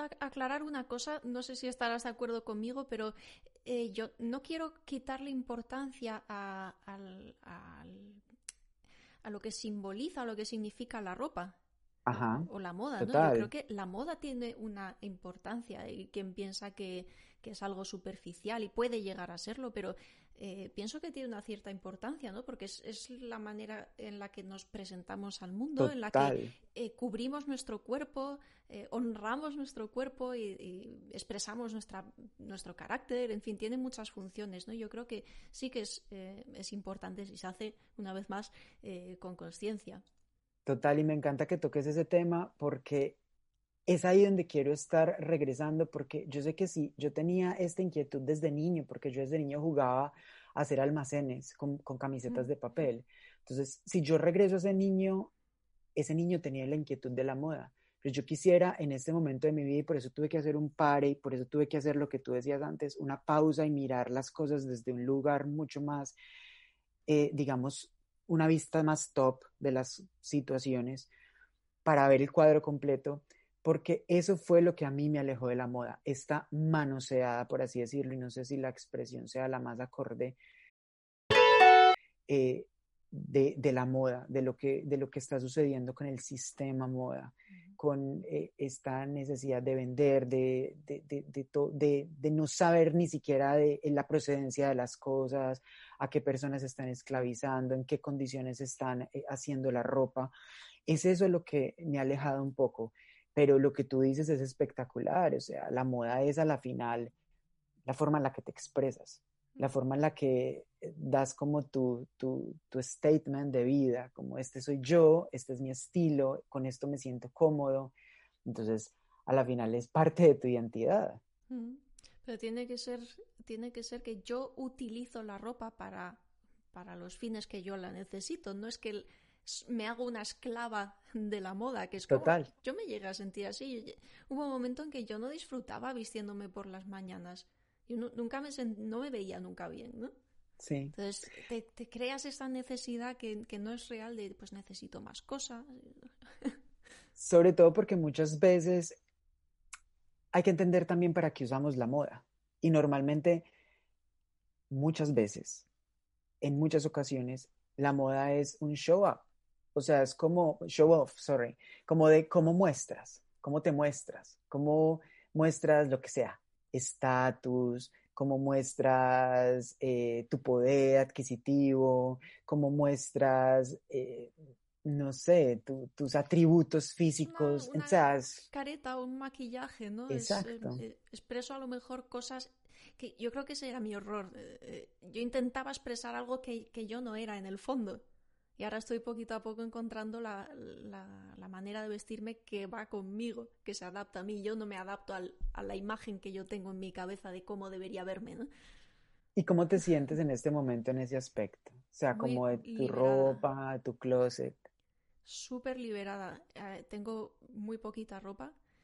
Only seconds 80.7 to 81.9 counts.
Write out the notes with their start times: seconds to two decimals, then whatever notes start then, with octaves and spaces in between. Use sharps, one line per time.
81.31 A4 B4 C#5
81.60 F#4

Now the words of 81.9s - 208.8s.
eh, de, la moda, de lo, que, de lo que está sucediendo con el sistema moda, con eh, esta necesidad de vender, de, de, de, no saber ni siquiera de la procedencia de las cosas, a qué personas están esclavizando, en qué condiciones están eh, haciendo la ropa. Es eso lo que me ha alejado un poco pero lo que tú dices es espectacular, o sea, la moda es a la final la forma en la que te expresas, la forma en la que eh, das como tu, tu, tu statement de vida, como este soy yo, este es mi estilo, con esto me siento cómodo, entonces a la final es parte de tu identidad. Pero tiene que ser, tiene que ser que yo utilizo la ropa para, para los fines que yo la necesito, no es que me hago una esclava de la moda, que es como Total. yo me llegué a sentir así. Hubo un momento en que yo no disfrutaba vistiéndome por las mañanas. Yo nunca me no me veía nunca bien, ¿no? Sí. Entonces te, creas esta necesidad que, que, no es real de pues necesito más cosas. Sobre todo porque muchas veces hay que entender también para qué usamos la moda. Y normalmente, muchas veces, en muchas ocasiones, la moda es un show up o sea, es como show off, sorry, como de cómo muestras, cómo te muestras, cómo muestras lo que sea, estatus, cómo muestras eh, tu poder adquisitivo, cómo muestras, eh, no sé, tus atributos físicos. Una, una careta o un maquillaje, ¿no? Exacto. Eh, expreso a lo mejor cosas que yo creo que ese era mi horror. yo intentaba expresar algo que, que yo no era en el fondo. Y ahora estoy poquito a poco encontrando la, la, manera de vestirme que va conmigo, que se adapta a mí. Yo no me adapto al, a la imagen que yo tengo en mi cabeza de cómo debería verme, ¿no? ¿Y cómo te sientes en este momento en ese aspecto? O sea, como de tu ropa, tu closet. Súper liberada. Eh, tengo muy poquita ropa